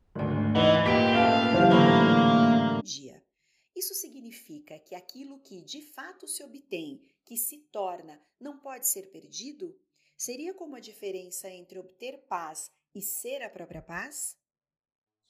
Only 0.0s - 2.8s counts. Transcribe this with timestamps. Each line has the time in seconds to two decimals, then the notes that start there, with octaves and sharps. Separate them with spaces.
0.16 G#1 D2 G#2 D5
0.55 E3 D#4 B4 D#5 F#5
0.86 A#2 G4 B6 D7
1.14 A3 C#4 B4 E5 F5 A5
1.53 E3 F#3 G4 C5
1.71 A2 D3 A#3 F5 B5 C#6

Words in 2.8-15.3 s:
dia. Isso significa que aquilo que de fato se obtém, que se torna, não pode ser perdido? Seria como a diferença entre obter paz e ser a própria paz?